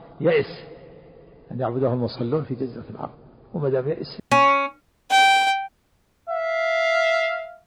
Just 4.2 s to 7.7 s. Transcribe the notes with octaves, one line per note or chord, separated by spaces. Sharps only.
C#4
G5
E5 F5